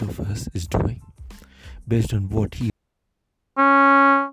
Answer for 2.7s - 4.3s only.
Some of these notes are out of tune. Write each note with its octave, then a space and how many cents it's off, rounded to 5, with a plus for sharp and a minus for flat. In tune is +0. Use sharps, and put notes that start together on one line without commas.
C#4 -5